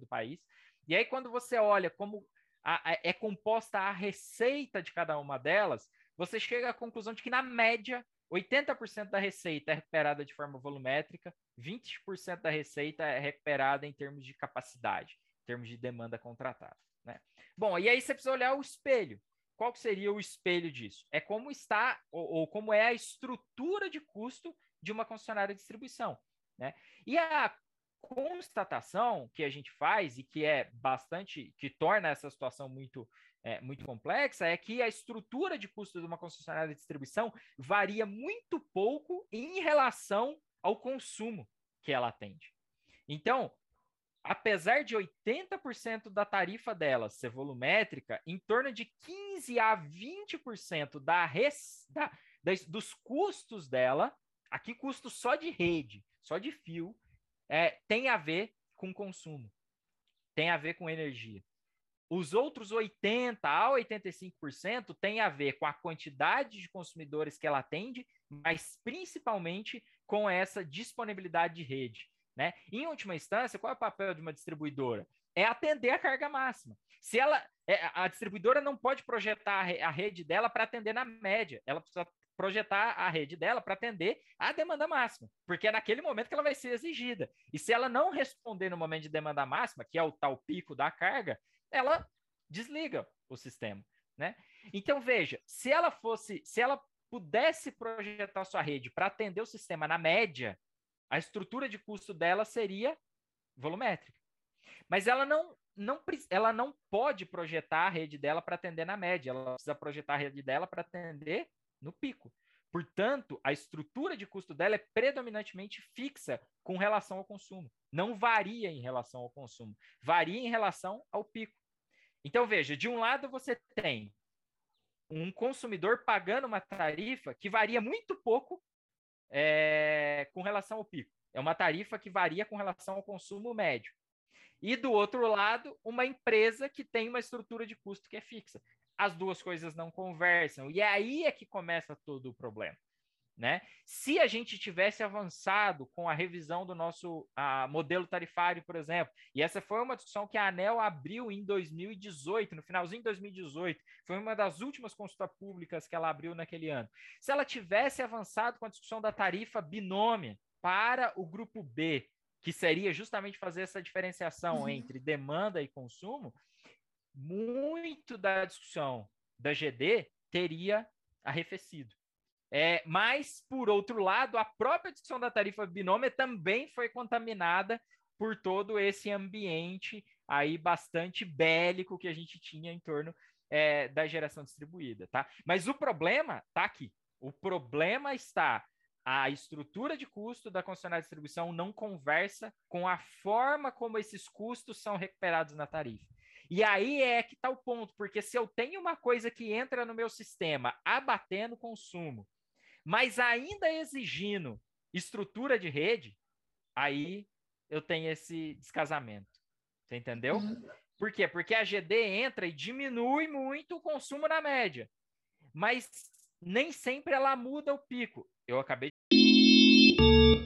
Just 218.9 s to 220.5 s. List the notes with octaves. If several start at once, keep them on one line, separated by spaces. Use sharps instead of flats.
A3 C4 D#4 F4
D2 C#3 A#3 A4